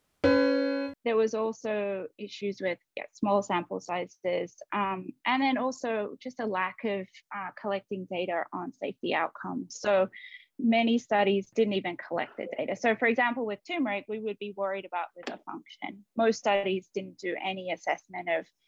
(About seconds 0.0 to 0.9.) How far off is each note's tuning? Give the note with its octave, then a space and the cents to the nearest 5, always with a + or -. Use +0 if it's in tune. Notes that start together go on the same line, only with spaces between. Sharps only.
C#4 +0 B4 +30